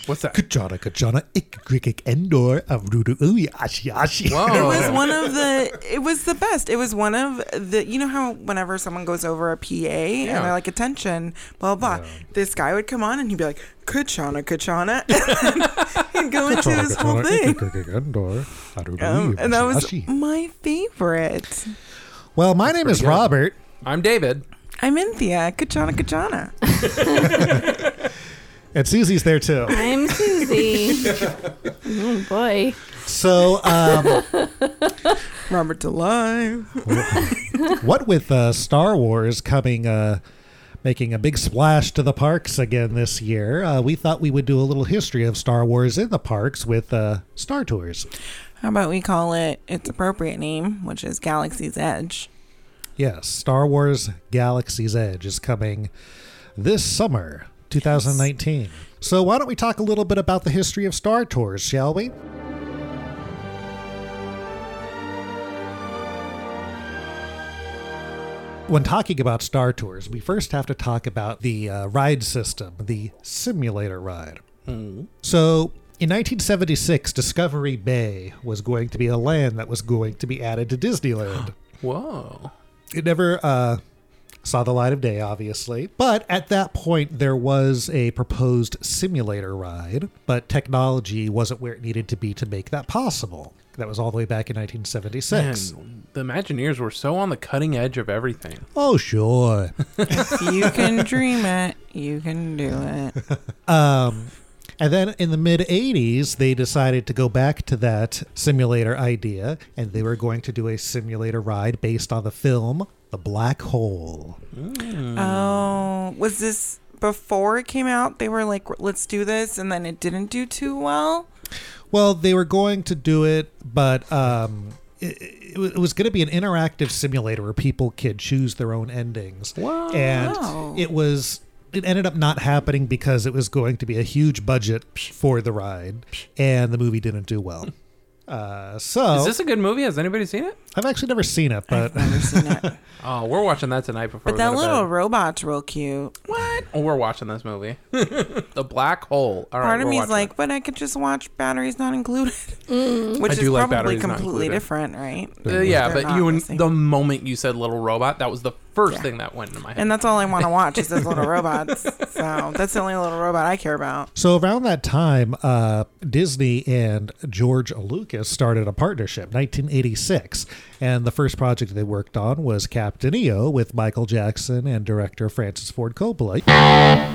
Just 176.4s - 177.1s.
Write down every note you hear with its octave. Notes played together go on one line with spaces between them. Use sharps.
D2